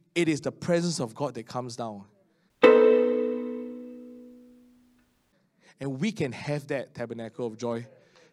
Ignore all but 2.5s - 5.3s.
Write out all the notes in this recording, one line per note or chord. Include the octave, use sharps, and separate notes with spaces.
B3 D#4 A4 B4 C5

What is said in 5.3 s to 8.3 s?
And we can have that tabernacle of joy.